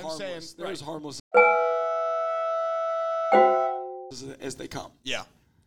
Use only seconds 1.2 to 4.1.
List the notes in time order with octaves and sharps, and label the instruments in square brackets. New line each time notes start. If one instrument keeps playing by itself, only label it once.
[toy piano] B4 G#5 [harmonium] E5 F#5
[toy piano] F#4 C5 G5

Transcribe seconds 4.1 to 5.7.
as, as they come, Yeah.